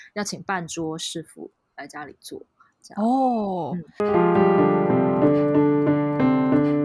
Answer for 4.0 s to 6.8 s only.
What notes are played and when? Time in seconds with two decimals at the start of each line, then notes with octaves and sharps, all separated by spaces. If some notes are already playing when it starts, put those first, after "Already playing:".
Already playing: G#3 G#4
4.09 G4
4.14 F3 F4
4.35 G3 G4
4.58 D3 D4
4.90 C3 C4
5.22 D3 D4
5.55 D3 D4
5.87 D3 D4
6.19 C3 C4
6.52 D3 D4